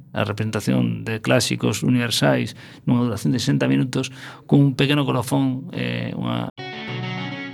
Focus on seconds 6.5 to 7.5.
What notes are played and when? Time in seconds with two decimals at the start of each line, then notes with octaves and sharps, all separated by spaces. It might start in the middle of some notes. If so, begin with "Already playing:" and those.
6.58 C#3 F#4
6.73 A3
6.88 B2 D3 F#3
7.03 F#3
7.18 C#4
7.32 C#4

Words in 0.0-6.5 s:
a representación de clásicos universais nunha duración de 60 minutos cun pequeno colofón eh, unha